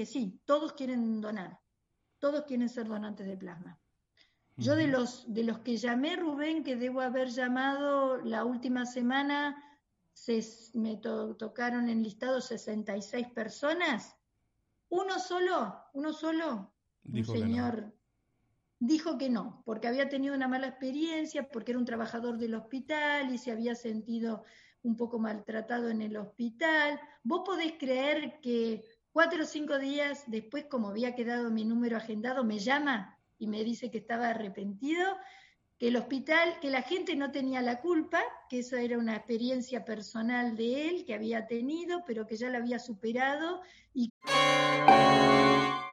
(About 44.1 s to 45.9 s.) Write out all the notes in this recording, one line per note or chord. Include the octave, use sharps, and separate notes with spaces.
D3 C4 C#5 C6
D2 C#3 A3 F#4 C#5 G5
C6 D6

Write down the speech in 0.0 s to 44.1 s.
que sí, todos quieren donar, todos quieren ser donantes de plasma. Yo de los, de los que llamé, Rubén, que debo haber llamado la última semana, se, me tocaron en listado 66 personas. Uno solo, uno solo, un señor dijo que no, porque había tenido una mala experiencia, porque era un trabajador del hospital y se había sentido un poco maltratado en el hospital. ¿Vos podés creer que cuatro o cinco días después, como había quedado mi número agendado, me llama y me dice que estaba arrepentido? que el hospital, que la gente no tenía la culpa, que eso era una experiencia personal de él que había tenido, pero que ya la había superado y